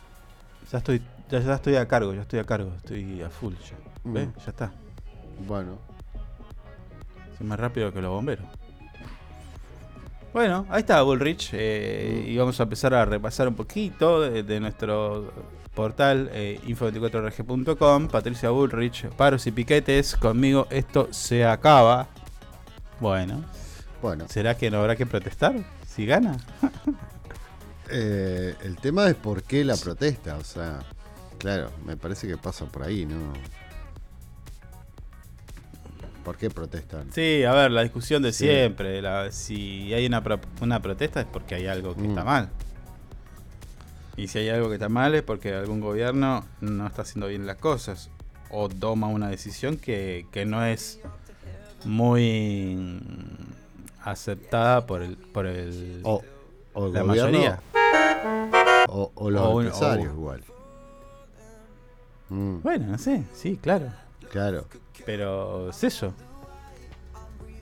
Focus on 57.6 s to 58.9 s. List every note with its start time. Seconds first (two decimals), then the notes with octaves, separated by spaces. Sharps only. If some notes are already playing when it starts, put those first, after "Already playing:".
57.75 G#4 A#4
57.92 D#4 E4 C#5 G5 A#5 F6
58.24 A3
58.53 F#4 A#4 C5 E5 C6 D6
58.66 F#4 B4 D#5 F5 F6 G6